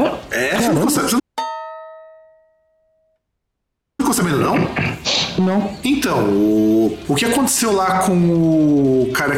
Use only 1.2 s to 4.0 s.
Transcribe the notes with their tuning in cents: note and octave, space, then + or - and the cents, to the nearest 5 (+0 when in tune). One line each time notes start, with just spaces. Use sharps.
D#5 +40 A#5 -40